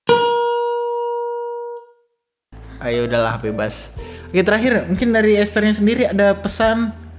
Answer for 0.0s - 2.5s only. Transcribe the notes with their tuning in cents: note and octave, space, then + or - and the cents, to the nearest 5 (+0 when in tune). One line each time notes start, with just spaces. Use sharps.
A#4 +35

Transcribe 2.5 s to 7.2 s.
ayo udahlah bebas. Oke terakhir mungkin dari Esthernya sendiri ada pesan